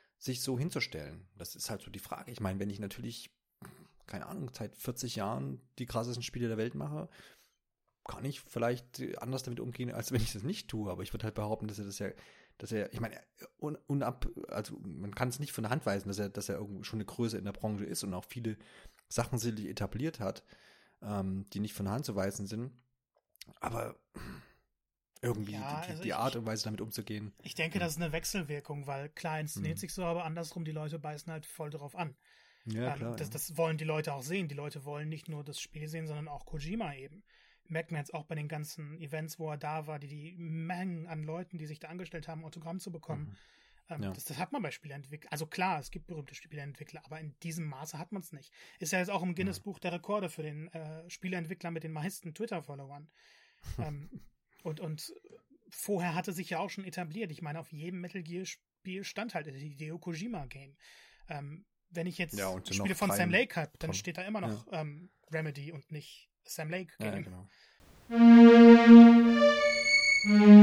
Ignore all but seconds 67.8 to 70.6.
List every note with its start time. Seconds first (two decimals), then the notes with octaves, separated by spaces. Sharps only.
68.09 A#3
69.22 D5
69.55 C#7
70.23 G#3